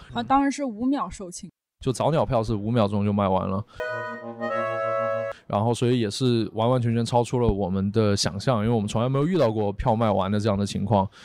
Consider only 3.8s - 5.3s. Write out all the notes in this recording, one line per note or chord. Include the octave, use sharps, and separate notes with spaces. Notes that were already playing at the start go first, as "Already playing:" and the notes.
Already playing: B4 D#5
A#2
A#2
A#2
A#2
D#5
A#2 C#5 E5
A#2
A#2
A#2
A#2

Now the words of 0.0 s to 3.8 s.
啊，当然是五秒售罄。就早鸟票是五秒钟就卖完了，